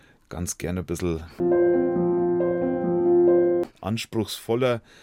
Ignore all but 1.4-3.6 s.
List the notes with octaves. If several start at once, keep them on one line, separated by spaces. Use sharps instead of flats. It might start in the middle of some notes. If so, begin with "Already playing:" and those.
Already playing: F3 C4 F4
C5
C4
F3
F4
C5
C4
F3
F4
C5